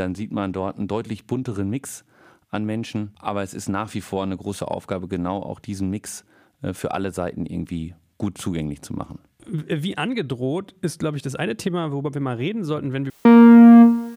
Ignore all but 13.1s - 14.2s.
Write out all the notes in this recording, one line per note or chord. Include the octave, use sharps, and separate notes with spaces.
A#3